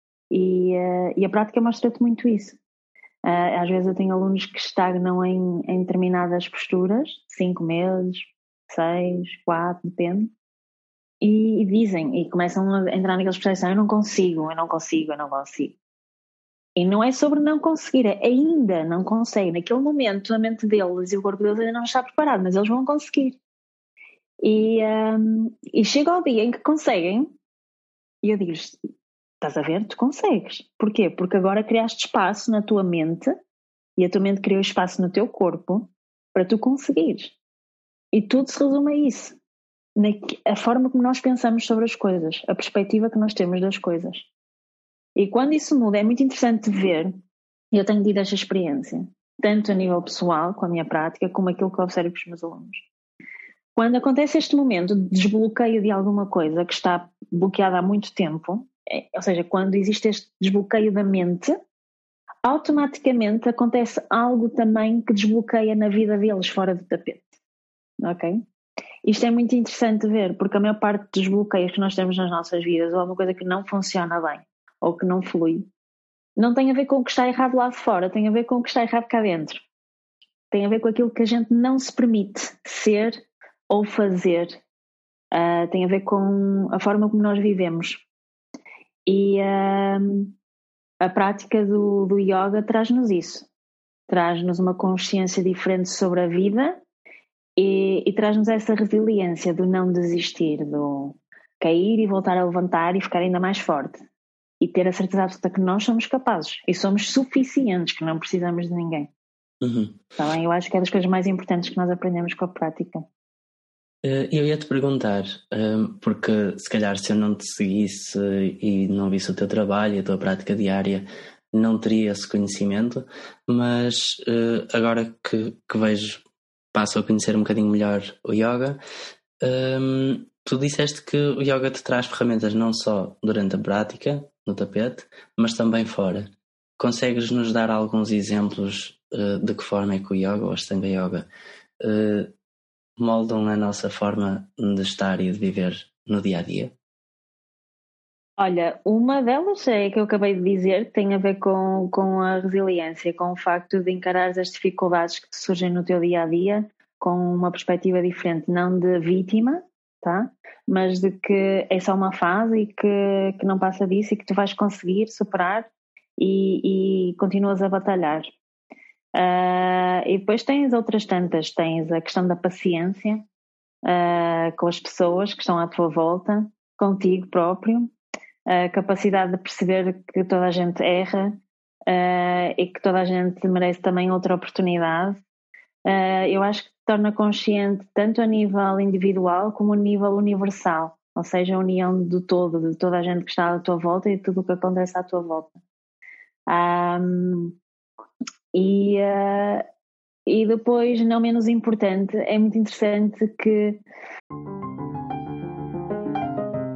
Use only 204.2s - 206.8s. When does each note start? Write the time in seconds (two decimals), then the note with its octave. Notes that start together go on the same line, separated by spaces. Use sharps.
204.30 D2 C6
204.46 G3 B5
204.62 C3 C6
204.78 D2 B5
204.94 C3 G#5
205.10 D2 G5
205.27 D2
205.42 F3
205.58 D2
205.74 F3
205.90 G#3
206.06 D3
206.15 G5
206.22 C3 F5
206.37 G#3 D#5
206.53 C3 D#5